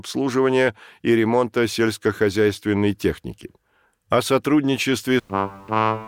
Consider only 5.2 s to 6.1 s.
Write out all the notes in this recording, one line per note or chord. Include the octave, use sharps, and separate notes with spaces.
G2
A2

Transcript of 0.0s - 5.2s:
обслуживания и ремонта сельскохозяйственной техники– о сотрудничестве